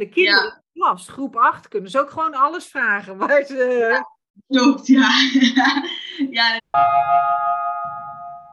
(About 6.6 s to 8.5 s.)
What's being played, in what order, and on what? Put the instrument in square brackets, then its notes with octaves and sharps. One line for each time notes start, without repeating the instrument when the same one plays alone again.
[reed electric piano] F5 G#5 D#6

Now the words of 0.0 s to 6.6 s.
de kinderen ja. in de klas, groep 8, kunnen ze ook gewoon alles vragen waar ze... Ja. Klopt, ja. ja,